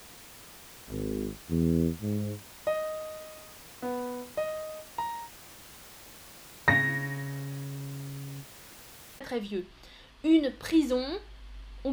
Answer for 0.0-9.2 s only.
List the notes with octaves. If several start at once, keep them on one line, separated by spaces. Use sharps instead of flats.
G#1
E2
G#2
D#5
B3
D#5
A#5
C#3 A#6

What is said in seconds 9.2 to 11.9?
très vieux. Une prison, on